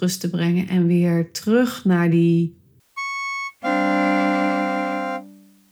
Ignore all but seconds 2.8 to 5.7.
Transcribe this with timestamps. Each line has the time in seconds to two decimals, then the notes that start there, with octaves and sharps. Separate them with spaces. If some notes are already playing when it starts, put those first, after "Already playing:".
2.97 C#6
3.64 G3 C4 D4 F5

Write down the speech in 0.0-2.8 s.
rust te brengen en weer terug naar die